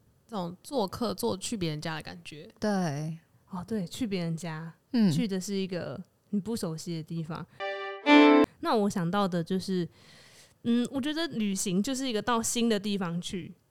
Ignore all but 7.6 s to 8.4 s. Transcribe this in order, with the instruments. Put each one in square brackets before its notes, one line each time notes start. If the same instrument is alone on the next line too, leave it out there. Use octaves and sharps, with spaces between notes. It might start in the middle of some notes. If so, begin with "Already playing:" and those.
Already playing: [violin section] G4 D5
[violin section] C4 E4 A4 [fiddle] D4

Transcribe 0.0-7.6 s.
这种做客做去别人家的感觉，对，哦，对，去别人家，嗯，去的是一个你不熟悉的地方。